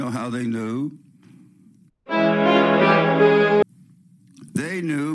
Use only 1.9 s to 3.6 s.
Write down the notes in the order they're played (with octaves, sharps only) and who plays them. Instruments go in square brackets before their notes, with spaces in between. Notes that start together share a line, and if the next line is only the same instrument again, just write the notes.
[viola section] E3 G#3 C#4 E4
F4
G3 G4
G#3 G#4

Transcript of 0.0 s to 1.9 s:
know how they knew?